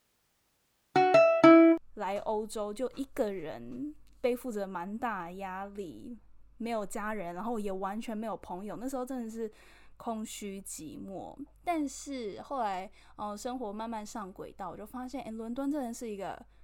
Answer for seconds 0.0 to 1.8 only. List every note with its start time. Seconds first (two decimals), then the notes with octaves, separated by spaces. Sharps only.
0.96 F#4
1.14 E5
1.43 E4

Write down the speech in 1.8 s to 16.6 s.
来欧洲，就一个人背负着蛮大压力，没有家人，然后也完全没有朋友。那时候真的是空虚寂寞。但是后来，哦，生活慢慢上轨道，我就发现，哎，伦敦真的是一个。